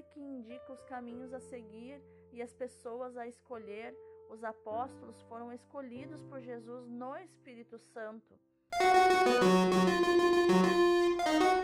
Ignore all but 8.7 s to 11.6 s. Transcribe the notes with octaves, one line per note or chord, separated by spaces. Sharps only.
F5
F#4 F#5
F#4 F#5
F#4 F#5
B3 B4
F#3 F#4
F#3 F#4
F4
F4
F4
F4
F#3 F#4
F4
F5
D#4 D#5
F#4 F#5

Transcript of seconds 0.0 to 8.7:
que indica os caminhos a seguir e as pessoas a escolher. Os apóstolos foram escolhidos por Jesus no Espírito Santo.